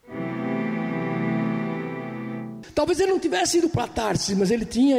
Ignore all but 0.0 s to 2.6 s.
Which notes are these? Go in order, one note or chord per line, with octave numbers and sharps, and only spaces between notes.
C3 E3 F#3 A3 B3 G4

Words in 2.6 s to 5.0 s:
talvez ele não tivesse ido para Tarsis, mas ele tinha